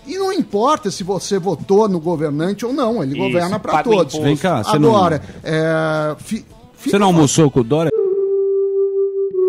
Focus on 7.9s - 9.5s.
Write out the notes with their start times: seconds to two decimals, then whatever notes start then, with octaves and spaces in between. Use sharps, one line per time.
7.91 A4
7.98 G4
8.06 F#4
8.14 G4
9.32 F#4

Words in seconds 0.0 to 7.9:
E não importa se você votou no governante ou não, ele Isso, governa para todos. imposto. Vem cá, você não- Agora, é, fi- Você não almoçou com o Dória?